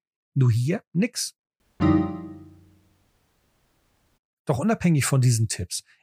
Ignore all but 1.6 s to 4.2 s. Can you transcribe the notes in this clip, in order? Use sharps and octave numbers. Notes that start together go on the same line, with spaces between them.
F#2 D3 F3 G3 D#4 E4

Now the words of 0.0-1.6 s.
Nur hier nix.